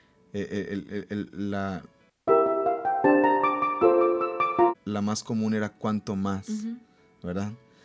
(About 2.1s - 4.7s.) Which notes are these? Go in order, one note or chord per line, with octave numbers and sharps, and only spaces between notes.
E4 G4 A#4 E5
E5
F5
G5
D4 G4 C5 A5
A#5
D6
D6
F4 A4 C5 E6
D6
E6
D6
F4 A#5